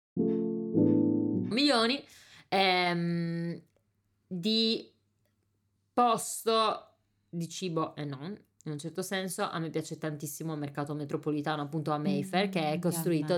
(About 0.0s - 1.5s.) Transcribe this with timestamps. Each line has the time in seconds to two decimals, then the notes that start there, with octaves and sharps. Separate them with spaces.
0.16 C#3 F3 A3
0.74 A2 E3 G#3 B3 D4
1.33 B2 F#3